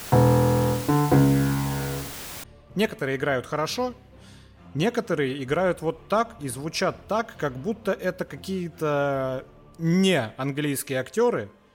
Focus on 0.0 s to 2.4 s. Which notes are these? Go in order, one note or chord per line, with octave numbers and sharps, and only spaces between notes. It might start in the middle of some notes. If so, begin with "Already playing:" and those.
E1
D3
C#2